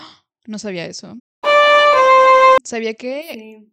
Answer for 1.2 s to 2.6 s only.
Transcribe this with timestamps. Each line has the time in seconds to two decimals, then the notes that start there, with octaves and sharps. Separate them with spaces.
1.45 D5
1.95 C5